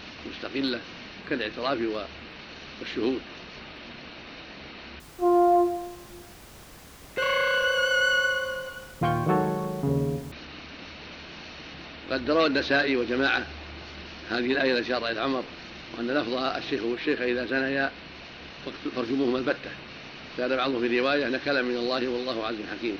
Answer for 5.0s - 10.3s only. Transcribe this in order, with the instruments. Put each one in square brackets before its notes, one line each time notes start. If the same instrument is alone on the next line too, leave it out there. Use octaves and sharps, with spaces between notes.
[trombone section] F4
[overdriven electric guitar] C5 C#5 [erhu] F#6
[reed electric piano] D#2 A#2 F4 G5 C#6 G6
D#3 F#3 G#3 F#4 A4 C#5
D#2 C#3